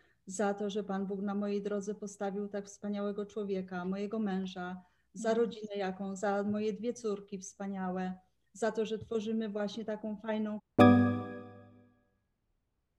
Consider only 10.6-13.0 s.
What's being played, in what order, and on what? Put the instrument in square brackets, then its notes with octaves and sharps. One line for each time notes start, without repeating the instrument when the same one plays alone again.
[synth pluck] G#2 G3 B3 D6 D#6 G#6